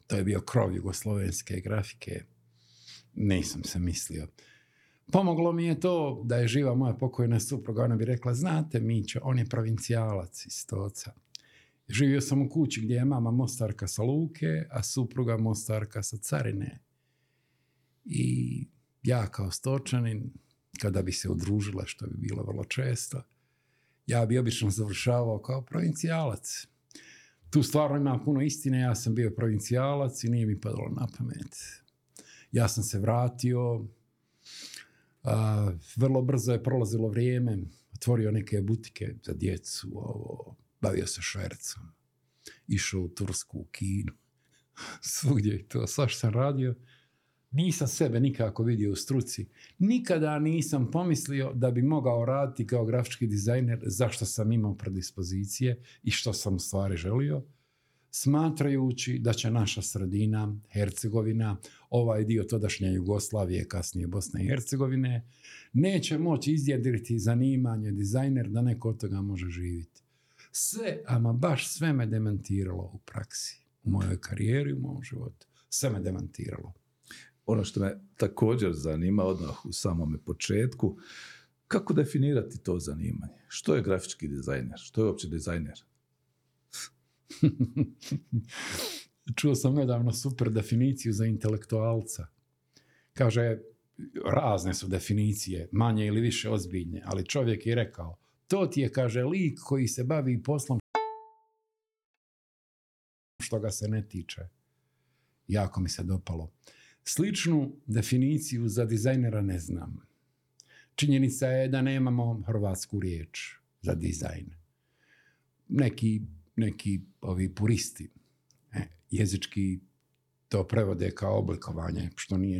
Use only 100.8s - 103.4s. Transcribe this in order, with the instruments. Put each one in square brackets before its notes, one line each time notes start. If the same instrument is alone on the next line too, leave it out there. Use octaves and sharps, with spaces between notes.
[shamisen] A4